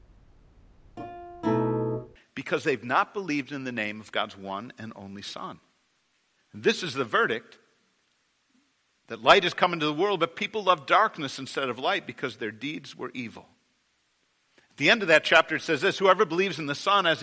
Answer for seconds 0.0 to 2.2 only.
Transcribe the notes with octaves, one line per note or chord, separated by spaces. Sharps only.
F4
B2 A3 D#4 E4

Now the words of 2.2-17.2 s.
because they've not believed in the name of God's one and only Son. This is the verdict that light has come into the world, but people love darkness instead of light because their deeds were evil. At the end of that chapter, it says this Whoever believes in the Son has